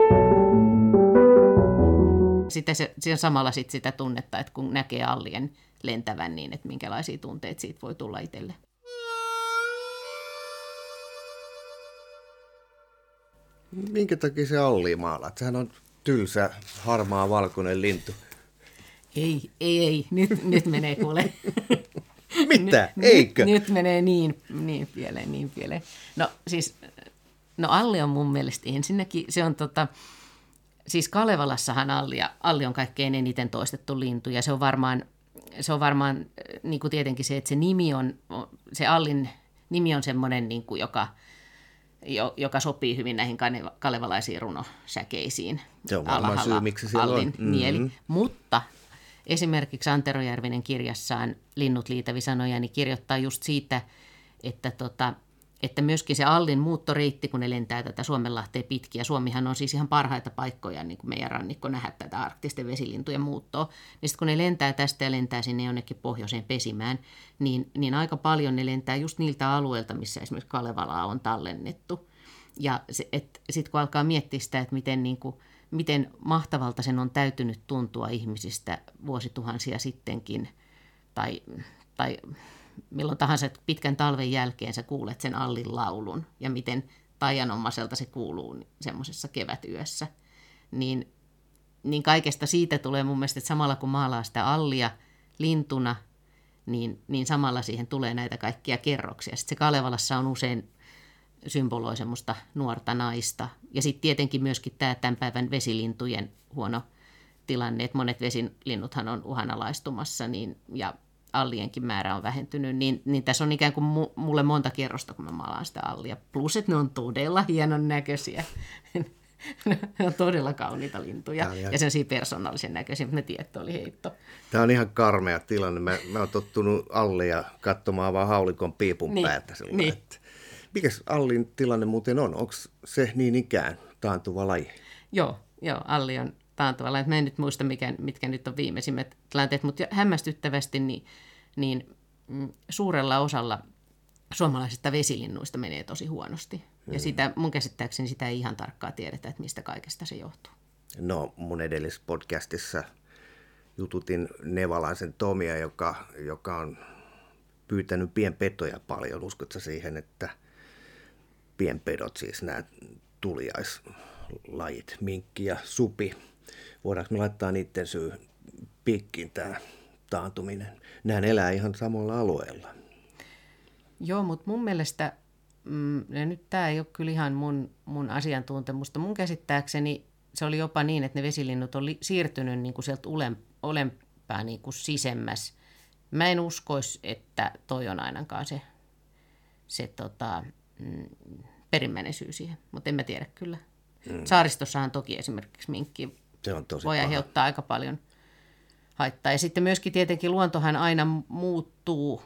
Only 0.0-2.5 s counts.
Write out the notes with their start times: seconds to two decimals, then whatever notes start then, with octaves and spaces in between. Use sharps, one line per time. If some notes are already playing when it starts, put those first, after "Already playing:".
Already playing: A4
0.10 B1
0.31 G3
0.51 A2
0.73 A2
0.93 G3
1.14 B3 B4
1.36 G3
1.56 B1
1.78 E2
1.99 F#3
2.20 F#3